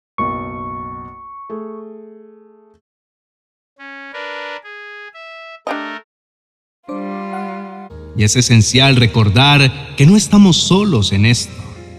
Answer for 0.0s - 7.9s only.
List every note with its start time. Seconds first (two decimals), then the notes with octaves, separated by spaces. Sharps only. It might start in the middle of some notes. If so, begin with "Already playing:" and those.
0.18 F#1 B1 G5 C#6
1.50 A3 G#4
3.79 C#4
4.14 D4 A#4 B4
4.64 G#4
5.14 E5
5.67 A3 D4 G4 A#4 D#5
6.89 G3 D4 F4 C5 D6
7.33 F5 F#5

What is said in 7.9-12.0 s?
Y es esencial recordar que no estamos solos en esto.